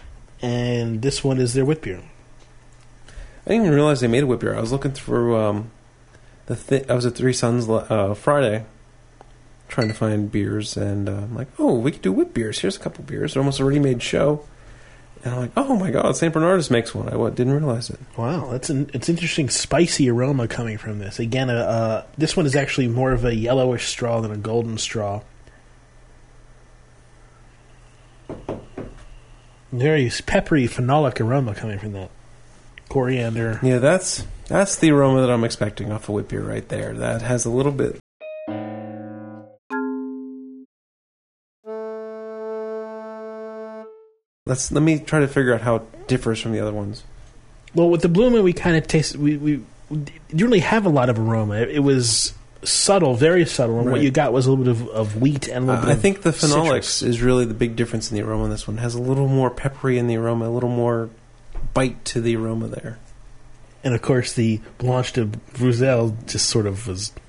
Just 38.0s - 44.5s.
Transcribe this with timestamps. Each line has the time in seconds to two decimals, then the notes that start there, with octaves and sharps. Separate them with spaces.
38.21 D#5
38.48 A2 D#4 C5 C#5 F#5
39.70 C4 G#4 A5 F6 G#6
41.66 A3 A4